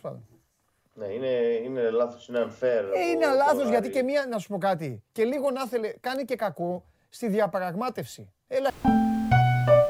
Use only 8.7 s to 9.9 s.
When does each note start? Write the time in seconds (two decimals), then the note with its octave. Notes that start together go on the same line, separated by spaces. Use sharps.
8.85 A3 C4 G5
9.31 B2 F#5
9.67 D5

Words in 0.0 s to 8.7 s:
πάντων. Ναι, είναι, είναι λάθος, είναι unfair. Ε, είναι λάθος γιατί και μία, να σου πω κάτι, και λίγο να θέλει, κάνει και κακό στη διαπραγμάτευση. Έλα,